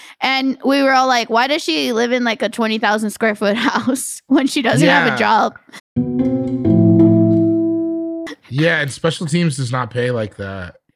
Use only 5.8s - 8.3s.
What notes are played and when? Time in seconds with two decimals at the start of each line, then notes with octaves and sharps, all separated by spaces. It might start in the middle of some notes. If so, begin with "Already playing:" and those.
5.96 B2 B3
6.19 C4
6.65 A2 F3 E4
6.99 E4